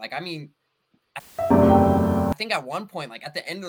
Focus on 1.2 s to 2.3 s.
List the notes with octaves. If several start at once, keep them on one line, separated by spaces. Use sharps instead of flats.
E5
F#1 E2 C3 F#3 A3 D5
G5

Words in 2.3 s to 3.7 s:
think at one point, like at the end of